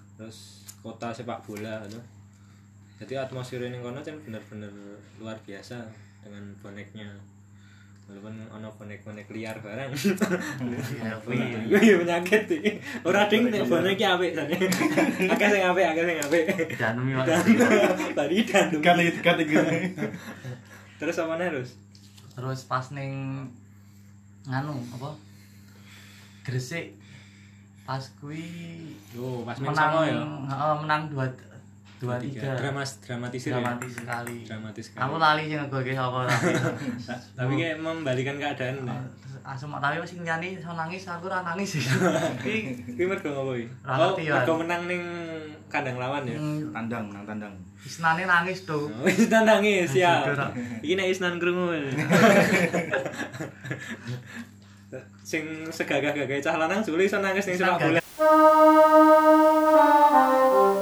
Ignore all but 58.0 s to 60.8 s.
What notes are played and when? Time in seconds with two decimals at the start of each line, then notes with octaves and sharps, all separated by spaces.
58.19 D#4
59.65 D#4
59.74 D4
60.12 C4
60.51 G3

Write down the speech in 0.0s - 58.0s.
terus kota sepak bola gitu. Jadi atmosfer ning kono kan bener-bener luar biasa dengan boneknya. Walaupun ono bonek-bonek liar barang. ya kuwi Iya penyakit iki. Ora ding nek bonek iki apik jane. Akeh sing apik, akeh sing apik. dan mi Tadi dan kali kali Terus apa nih terus? terus pas ning nganu apa Gresik pas kuwi Oh, pas menang sama ya. menang dua dua tiga Dramas dramatisir ya. dramatis sekali Dramatis sekali. aku lali sih ngegolke sapa tapi Tapi kayak membalikan keadaan. ya. asum tapi masih nyani iso nangis aku ora nangis sih tapi mergo ngopo iki? Oh, mergo menang ning kandang lawan ya. hmm, tandang nang tandang isnane nangis tuh Oh, Isnan nangis ya. Iki nek Isnan krungu. Sing segagah-gagah cah lanang juli iso nangis ning sepak bola.